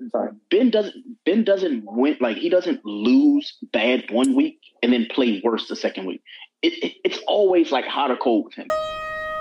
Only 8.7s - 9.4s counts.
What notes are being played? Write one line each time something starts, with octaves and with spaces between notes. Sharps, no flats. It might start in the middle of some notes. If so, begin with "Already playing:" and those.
Already playing: D#5